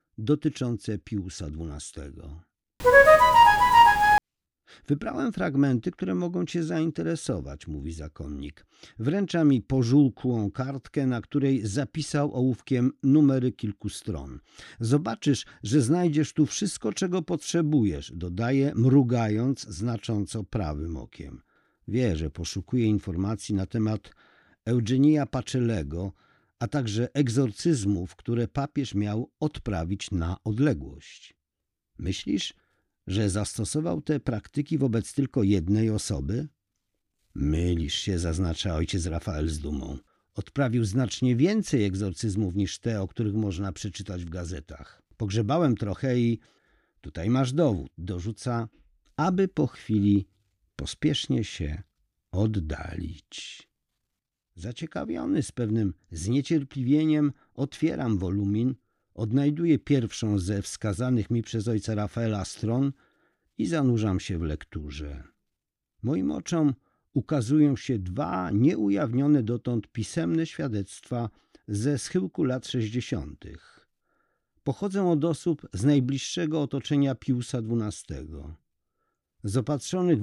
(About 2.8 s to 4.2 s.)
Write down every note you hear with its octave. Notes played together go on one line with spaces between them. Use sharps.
B4
C#5
D#5
B5
A#5
G#5
B5
A#5
G#5
G#5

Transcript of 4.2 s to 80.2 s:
Wybrałem fragmenty, które mogą Cię zainteresować, mówi zakonnik. Wręcza mi pożółkłą kartkę, na której zapisał ołówkiem numery kilku stron. Zobaczysz, że znajdziesz tu wszystko, czego potrzebujesz, dodaje, mrugając znacząco prawym okiem. Wie, że poszukuje informacji na temat Eugenia Pacelego, a także egzorcyzmów, które papież miał odprawić na odległość. Myślisz, że zastosował te praktyki wobec tylko jednej osoby? Mylisz się, zaznacza ojciec Rafael z dumą. Odprawił znacznie więcej egzorcyzmów niż te, o których można przeczytać w gazetach. Pogrzebałem trochę i tutaj masz dowód, dorzuca, aby po chwili pospiesznie się oddalić. Zaciekawiony z pewnym zniecierpliwieniem otwieram wolumin, odnajduję pierwszą ze wskazanych mi przez ojca Rafaela stron i zanurzam się w lekturze. Moim oczom ukazują się dwa nieujawnione dotąd pisemne świadectwa ze schyłku lat sześćdziesiątych. Pochodzą od osób z najbliższego otoczenia Piusa XII. Z opatrzonych